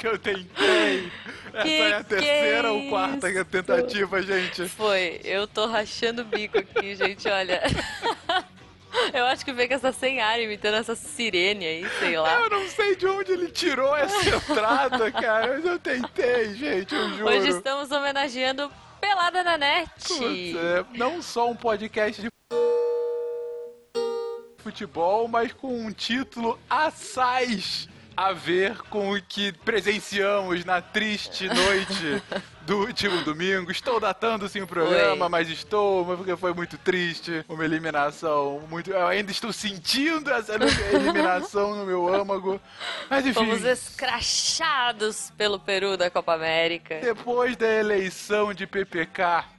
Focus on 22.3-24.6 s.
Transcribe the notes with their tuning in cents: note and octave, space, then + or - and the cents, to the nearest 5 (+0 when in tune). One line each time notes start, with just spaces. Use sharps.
D#3 +35 D4 +0
G4 +45 A#4 +0